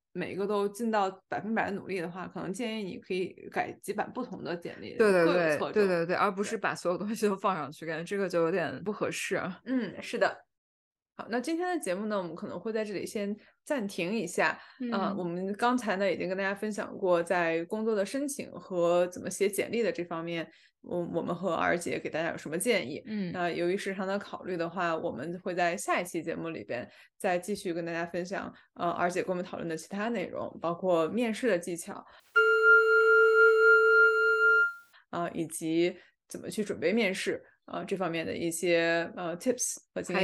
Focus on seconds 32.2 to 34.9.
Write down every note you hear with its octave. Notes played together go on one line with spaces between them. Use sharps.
A4 F6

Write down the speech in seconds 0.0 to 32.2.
每一个都尽到百分百的努力的话，可能建议你可以改几版不同的简历，对对对，对对对，而不是把所有东西都放上去，感觉这个就有点不合适。嗯，是的。好，那今天的节目呢，我们可能会在这里先暂停一下。嗯，我们刚才呢已经跟大家分享过，在工作的申请和怎么写简历的这方面，我我们和二姐给大家有什么建议？嗯，那由于时长的考虑的话，我们会在下一期节目里边再继续跟大家分享，呃，二姐跟我们讨论的其他内容，包括面试的技巧